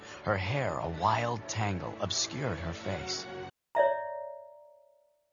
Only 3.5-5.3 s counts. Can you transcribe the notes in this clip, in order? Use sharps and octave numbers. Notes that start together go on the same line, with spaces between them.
C#5 D5 E5 A#5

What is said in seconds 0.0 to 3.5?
Her hair, a wild tangle, obscured her face.